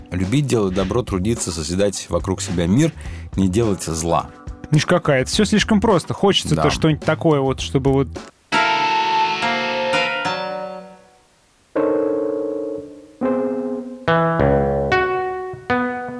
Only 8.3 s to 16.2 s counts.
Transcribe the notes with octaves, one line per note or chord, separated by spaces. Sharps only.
E4 F#4 A4 A#4 F5 A5
A#3 C5
A#4 B4 F5
F#3 D5 A5
D4 D#4 A4 A#4 C5 C#5
B3 C4 G#4 C5
E3
C#2
F#4
B3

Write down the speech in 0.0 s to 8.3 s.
Любить, делать добро, трудиться, созидать вокруг себя мир, не делать зла. Ниш какая, это все слишком просто. Хочется-то да. что-нибудь такое вот, чтобы вот